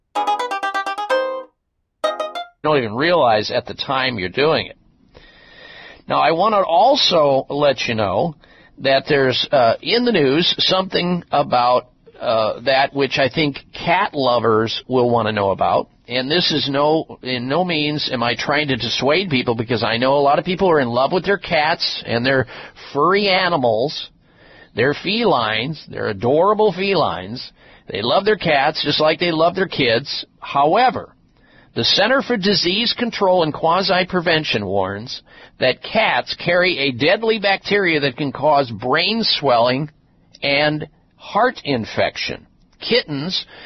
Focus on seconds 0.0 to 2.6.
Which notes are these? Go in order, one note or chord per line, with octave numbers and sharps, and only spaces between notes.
B2 B3 D4 G#4
G#4
B4
G4
G4
G4
G4
G#4
D#3 G3 B3 D#4 C5
F3 G#3 C4 D#5
D#5
F5